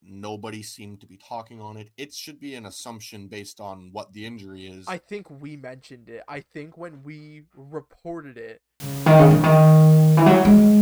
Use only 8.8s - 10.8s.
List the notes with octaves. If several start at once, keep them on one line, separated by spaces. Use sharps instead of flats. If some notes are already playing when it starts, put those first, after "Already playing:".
Already playing: C#3
D#3
C#3
D3
D#3
E3
F#3
G#3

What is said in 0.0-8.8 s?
Nobody seemed to be talking on it. It should be an assumption based on what the injury is. I think we mentioned it. I think when we reported it,